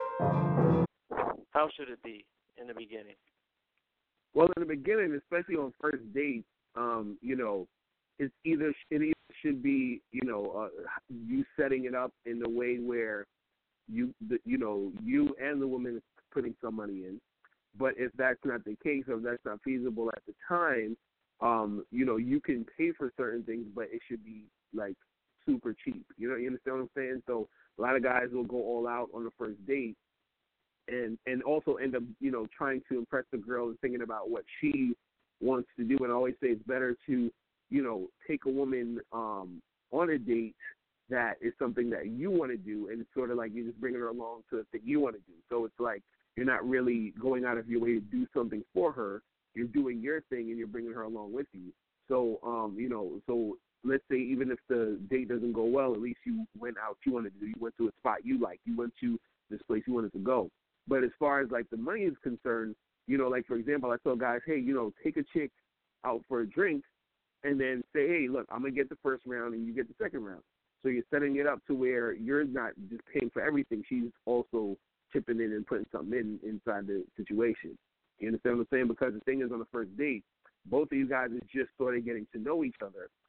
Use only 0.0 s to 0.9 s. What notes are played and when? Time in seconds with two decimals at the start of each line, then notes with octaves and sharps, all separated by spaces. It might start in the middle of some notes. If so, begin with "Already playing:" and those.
Already playing: A#4 C5
0.19 G1 F2 C3 F3
0.57 F1 E2 B2 F#3 B3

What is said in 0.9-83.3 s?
how should it be in the beginning? Well, in the beginning, especially on first dates, um, you know, it's either it either should be, you know, uh, you setting it up in a way where you, the, you know, you and the woman is putting some money in. But if that's not the case, or if that's not feasible at the time, um, you know, you can pay for certain things, but it should be like super cheap. You know, you understand what I'm saying? So a lot of guys will go all out on the first date, and and also end up, you know, trying to impress the girl and thinking about what she wants to do. And I always say it's better to, you know, take a woman um, on a date that is something that you want to do, and it's sort of like you're just bringing her along to the thing you want to do. So it's like you're not really going out of your way to do something for her. You're doing your thing, and you're bringing her along with you. So, um, you know, so let's say even if the date doesn't go well, at least you went out you wanted to do. You went to a spot you like. You went to this place you wanted to go. But as far as like the money is concerned, you know, like for example, I tell guys, hey, you know, take a chick out for a drink, and then say, hey, look, I'm gonna get the first round and you get the second round. So you're setting it up to where you're not just paying for everything. She's also chipping in and putting something in inside the situation. You understand what I'm saying? Because the thing is, on the first date, both of you guys is just sort of getting to know each other.